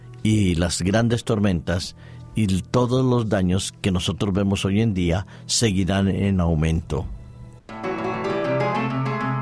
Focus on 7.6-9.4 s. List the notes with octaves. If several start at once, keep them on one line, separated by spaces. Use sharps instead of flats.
A2
E3 F#3 F#4
A2
F#3 F#4
E3
G3 G4
E3
C3 G3 G4
F3 G#3 G#4
C3 A3 A4
C3
G#3 A3 G#4
C3